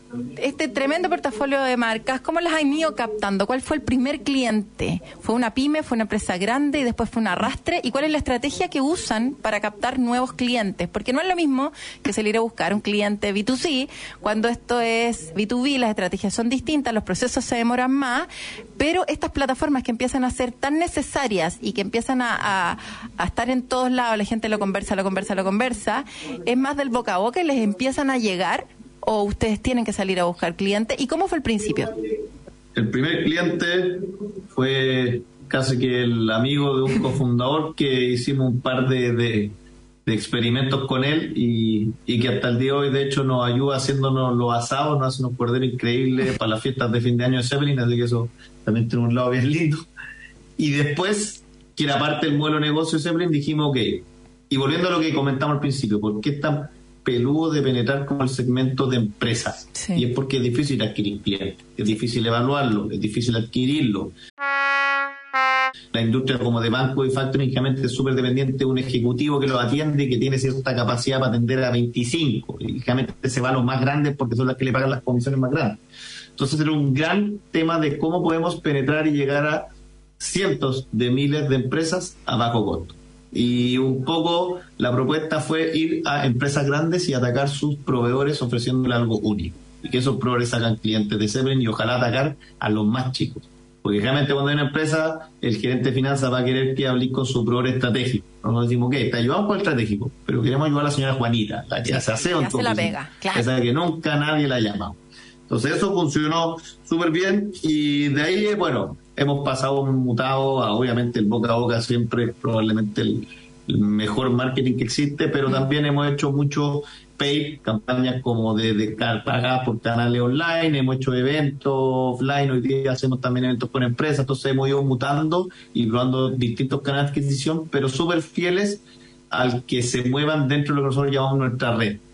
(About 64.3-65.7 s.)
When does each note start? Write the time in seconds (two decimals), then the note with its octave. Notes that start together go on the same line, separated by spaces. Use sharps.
64.41 C#4
65.34 C4